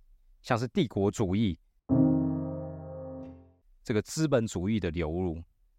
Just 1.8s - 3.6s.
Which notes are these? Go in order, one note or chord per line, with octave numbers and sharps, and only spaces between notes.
F2 C3 D#3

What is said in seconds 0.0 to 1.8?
像是帝国主义、